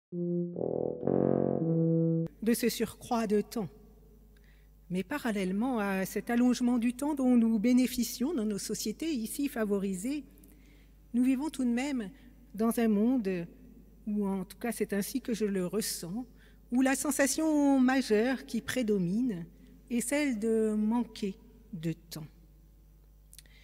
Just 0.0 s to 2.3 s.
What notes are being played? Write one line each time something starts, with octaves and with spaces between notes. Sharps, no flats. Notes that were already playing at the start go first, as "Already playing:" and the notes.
F3
E1
F#1
E3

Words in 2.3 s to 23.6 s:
de ce surcroît de temps. Mais parallèlement à cet allongement du temps dont nous bénéficions dans nos sociétés ici favorisées, nous vivons tout de même dans un monde où, en tout cas c'est ainsi que je le ressens, où la sensation majeure qui prédomine est celle de manquer de temps.